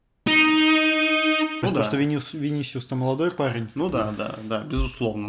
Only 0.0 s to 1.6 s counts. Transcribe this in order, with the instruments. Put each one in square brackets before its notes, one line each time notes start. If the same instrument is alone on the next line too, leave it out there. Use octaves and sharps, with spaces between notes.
[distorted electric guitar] D#4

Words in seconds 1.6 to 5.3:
ну, потому да. что Винис, Винисиус там молодой парень. Ну да, да, да, безусловно.